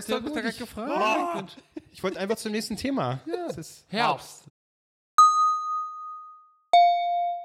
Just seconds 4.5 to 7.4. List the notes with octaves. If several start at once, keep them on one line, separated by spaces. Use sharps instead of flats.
D#6
F5